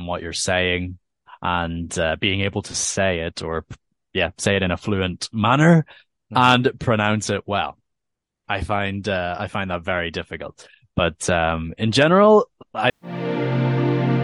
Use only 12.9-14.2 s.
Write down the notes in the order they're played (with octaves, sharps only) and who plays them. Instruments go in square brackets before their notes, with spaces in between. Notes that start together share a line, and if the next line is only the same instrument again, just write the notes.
[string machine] C3 F3 A#3 D4